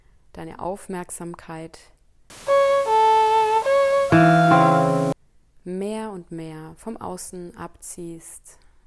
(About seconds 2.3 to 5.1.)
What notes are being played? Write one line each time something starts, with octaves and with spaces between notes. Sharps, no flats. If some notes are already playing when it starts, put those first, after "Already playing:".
C#5
A4
C#5
E3 F5
C#3 C4 E4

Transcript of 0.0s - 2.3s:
deine Aufmerksamkeit